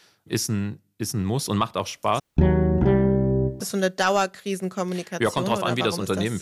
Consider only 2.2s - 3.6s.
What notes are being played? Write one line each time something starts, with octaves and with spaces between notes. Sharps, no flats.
D#2 F#3
C2 G3